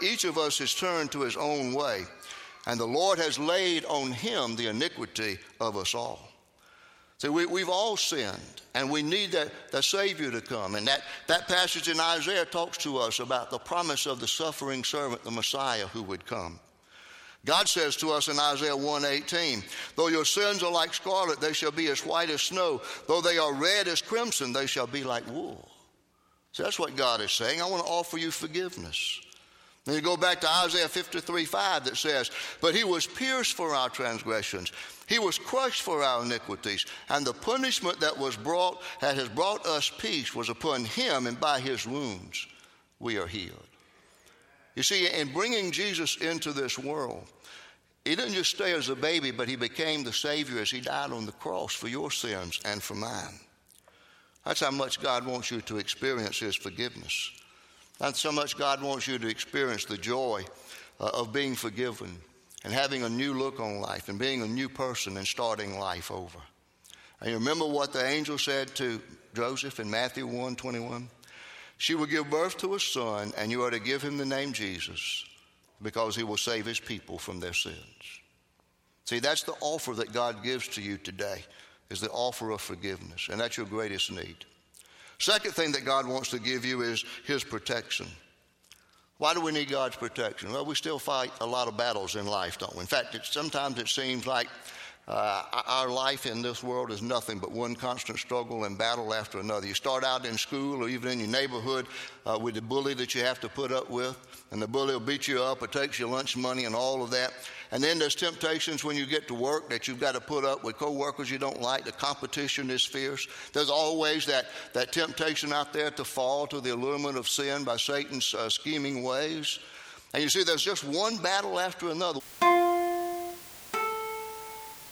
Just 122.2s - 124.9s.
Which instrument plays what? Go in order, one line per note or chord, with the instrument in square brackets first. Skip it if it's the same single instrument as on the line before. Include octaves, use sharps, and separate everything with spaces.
[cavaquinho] F4
A4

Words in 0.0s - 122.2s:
Each of us has turned to his own way, and the Lord has laid on him the iniquity of us all. See, we, we've all sinned, and we need that, that Savior to come. And that, that passage in Isaiah talks to us about the promise of the suffering servant, the Messiah, who would come. God says to us in Isaiah 1:18, "Though your sins are like scarlet, they shall be as white as snow; though they are red as crimson, they shall be like wool." So that's what God is saying. I want to offer you forgiveness. Then you go back to Isaiah 53 5 that says, But he was pierced for our transgressions, he was crushed for our iniquities, and the punishment that was brought that has brought us peace was upon him, and by his wounds we are healed. You see, in bringing Jesus into this world, he didn't just stay as a baby, but he became the Savior as he died on the cross for your sins and for mine. That's how much God wants you to experience his forgiveness. That's how much God wants you to experience the joy uh, of being forgiven and having a new look on life and being a new person and starting life over. And you remember what the angel said to Joseph in Matthew 1 21? She will give birth to a son, and you are to give him the name Jesus because he will save his people from their sins. See, that's the offer that God gives to you today, is the offer of forgiveness, and that's your greatest need. Second thing that God wants to give you is His protection. Why do we need God's protection? Well, we still fight a lot of battles in life, don't we? In fact, it, sometimes it seems like uh, our life in this world is nothing but one constant struggle and battle after another. You start out in school or even in your neighborhood uh, with the bully that you have to put up with, and the bully will beat you up or takes your lunch money and all of that. And then there's temptations when you get to work that you've got to put up with coworkers you don't like. The competition is fierce. There's always that, that temptation out there to fall to the allurement of sin by Satan's uh, scheming ways. And you see, there's just one battle after another.